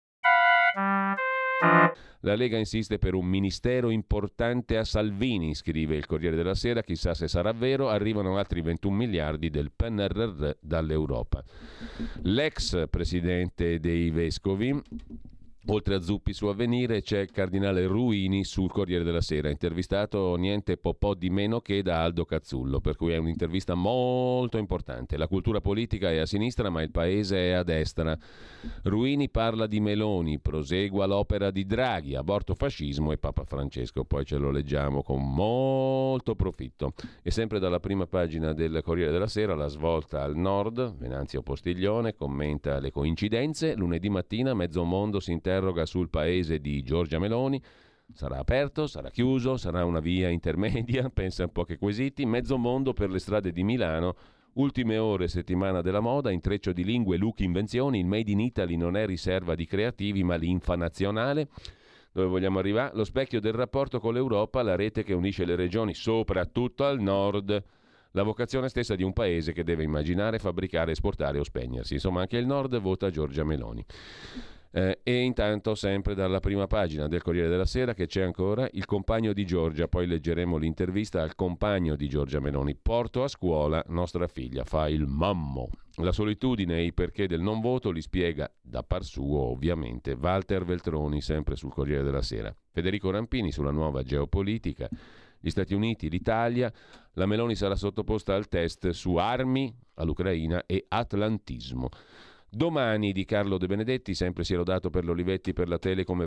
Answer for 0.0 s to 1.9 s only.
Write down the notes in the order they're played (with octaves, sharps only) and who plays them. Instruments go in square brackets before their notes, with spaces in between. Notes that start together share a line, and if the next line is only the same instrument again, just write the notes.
[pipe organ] F5 F#5 B5
G3
C5
E3 F3 D4 F4 D#5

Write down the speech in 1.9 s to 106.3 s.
la Lega insiste per un ministero importante a Salvini, scrive il Corriere della Sera, chissà se sarà vero, arrivano altri 21 miliardi del PNRR dall'Europa. L'ex presidente dei Vescovi Oltre a Zuppi su Avvenire c'è il cardinale Ruini sul Corriere della Sera, intervistato niente po', po' di meno che da Aldo Cazzullo, per cui è un'intervista molto importante. La cultura politica è a sinistra ma il paese è a destra. Ruini parla di Meloni, prosegua l'opera di Draghi, aborto fascismo e Papa Francesco, poi ce lo leggiamo con molto profitto. E sempre dalla prima pagina del Corriere della Sera la svolta al nord, Venanzio Postiglione commenta le coincidenze, lunedì mattina mezzo mondo si interessa interroga sul paese di Giorgia Meloni. Sarà aperto, sarà chiuso, sarà una via intermedia, pensa a pochi quesiti, mezzo mondo per le strade di Milano. Ultime ore, settimana della moda, intreccio di lingue, look, invenzioni, il Made in Italy non è riserva di creativi ma l'infa nazionale. Dove vogliamo arrivare? Lo specchio del rapporto con l'Europa, la rete che unisce le regioni, soprattutto al nord la vocazione stessa di un paese che deve immaginare, fabbricare, esportare o spegnersi. Insomma, anche il Nord vota Giorgia Meloni. Eh, e intanto, sempre dalla prima pagina del Corriere della Sera, che c'è ancora il compagno di Giorgia, poi leggeremo l'intervista al compagno di Giorgia Meloni. Porto a scuola nostra figlia, fa il mammo. La solitudine e i perché del non voto li spiega da par suo, ovviamente, Walter Veltroni, sempre sul Corriere della Sera. Federico Rampini sulla nuova geopolitica. gli Stati Uniti, l'Italia. La Meloni sarà sottoposta al test su armi all'Ucraina e atlantismo. Domani di Carlo De Benedetti, sempre si è lodato per l'Olivetti, per la Telecom e